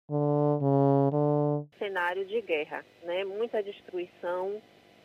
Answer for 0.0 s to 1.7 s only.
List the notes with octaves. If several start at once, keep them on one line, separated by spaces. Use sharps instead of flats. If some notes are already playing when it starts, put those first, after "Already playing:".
D3
C#3
D3